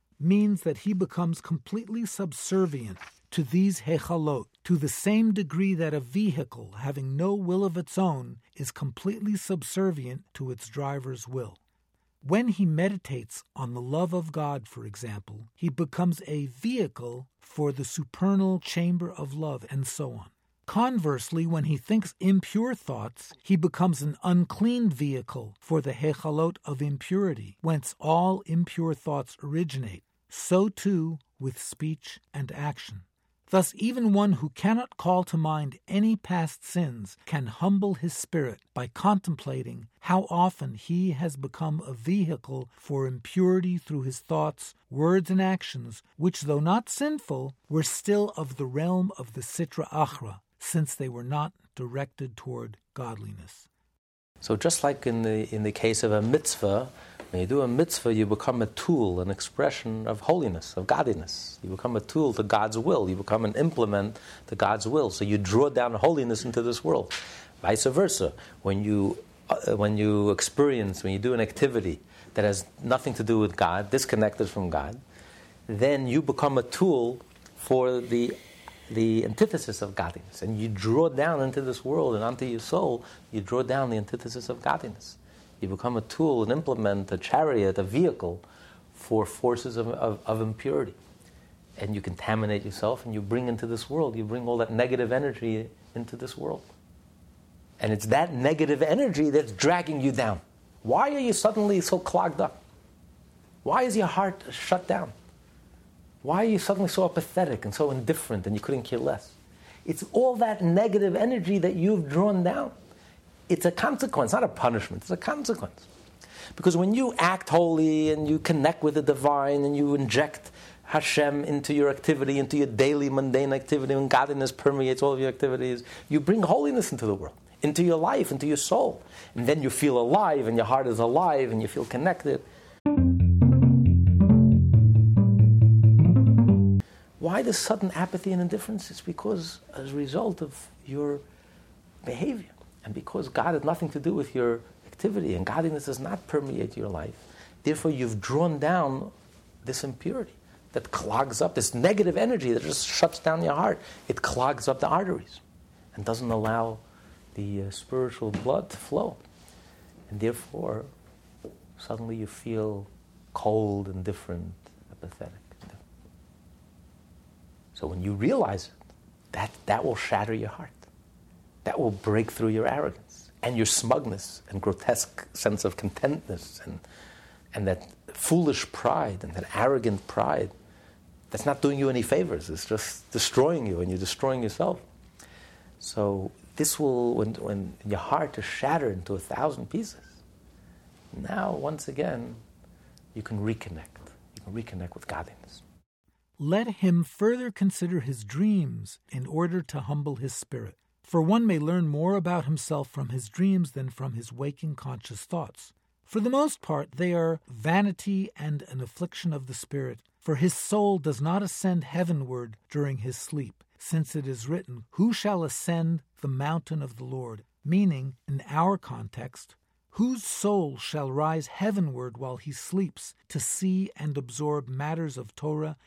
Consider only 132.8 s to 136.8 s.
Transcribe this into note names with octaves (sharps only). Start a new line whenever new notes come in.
D4
F2 C4
F2
C3 A#3
C4
C3 A#3
F2
F2
G3
C3 A3
F2
A2
A2
A2 G3
A2
A2
A2
D#3
A2 F3
C4
A2 C4
A#3
G2 G3